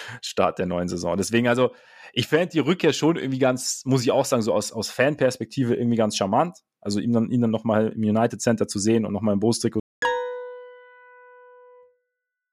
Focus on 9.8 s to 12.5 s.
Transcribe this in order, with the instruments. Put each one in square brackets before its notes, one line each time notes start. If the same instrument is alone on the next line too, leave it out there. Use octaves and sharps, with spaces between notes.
[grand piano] B4 [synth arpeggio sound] A#5 G#6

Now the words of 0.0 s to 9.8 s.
Start der neuen Saison. Deswegen also, ich fände die Rückkehr schon irgendwie ganz, muss ich auch sagen, so aus, aus Fanperspektive irgendwie ganz charmant. Also ihn dann, ihn dann nochmal im United Center zu sehen und nochmal im Bulls-Trikot